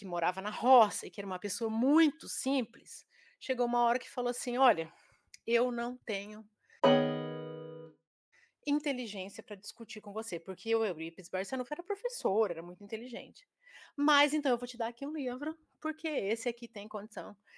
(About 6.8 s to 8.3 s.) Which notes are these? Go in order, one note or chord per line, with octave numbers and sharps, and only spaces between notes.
D#3 B3 G#4 C#5 B5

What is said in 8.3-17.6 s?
inteligência para discutir com você, porque o Eurípides Barçanufo era professor, era muito inteligente. Mas então eu vou te dar aqui um livro, porque esse aqui tem condição,